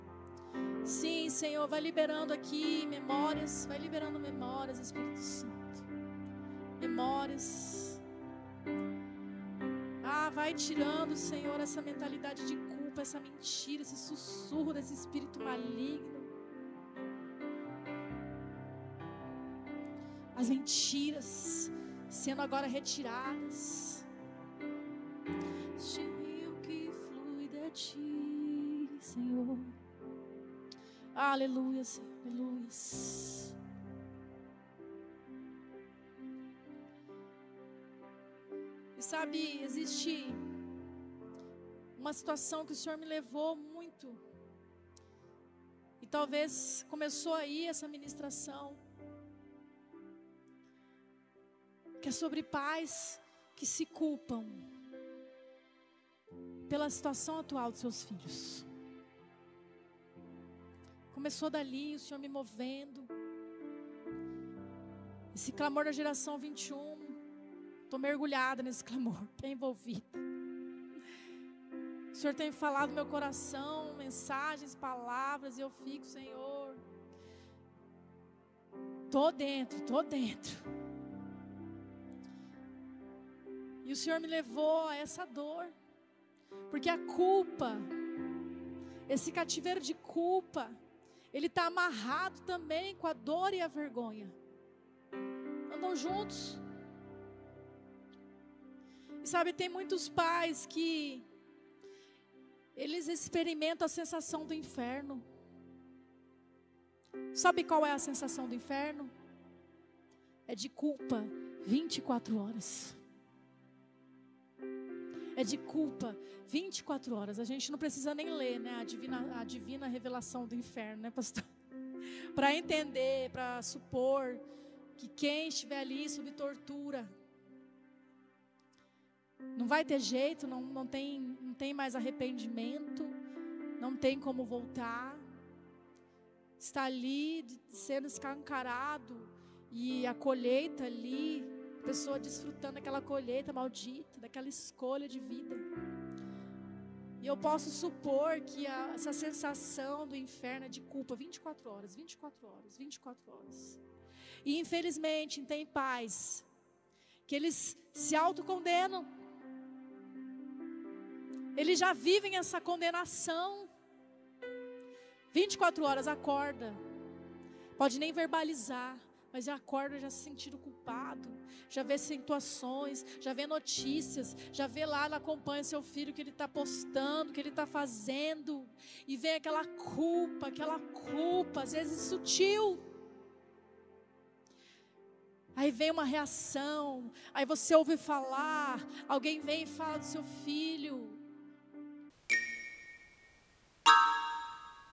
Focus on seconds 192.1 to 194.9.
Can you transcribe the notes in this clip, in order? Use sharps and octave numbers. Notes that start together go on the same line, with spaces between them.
A#6 C#7 D7
A#5 C#6 D#6 E6 G6 G#6